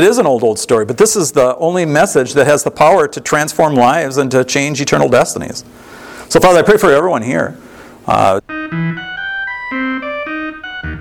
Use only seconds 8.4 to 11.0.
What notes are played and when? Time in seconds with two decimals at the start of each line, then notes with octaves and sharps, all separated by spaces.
8.49 D#4
8.72 E3
8.97 F#5
9.17 G5
9.47 B5
9.71 C4
10.02 D5
10.27 D#4
10.64 F#5
10.84 D#2